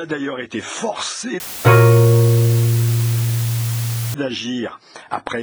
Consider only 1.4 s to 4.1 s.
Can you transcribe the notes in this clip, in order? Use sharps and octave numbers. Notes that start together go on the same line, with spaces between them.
A#2 F#4 A#4 C#5 C#6 D#7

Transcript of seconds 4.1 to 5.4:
d'agir après